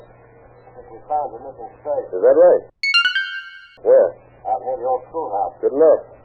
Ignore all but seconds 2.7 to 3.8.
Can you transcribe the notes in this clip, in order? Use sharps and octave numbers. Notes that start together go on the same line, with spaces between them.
C#7
F6
F#6
G6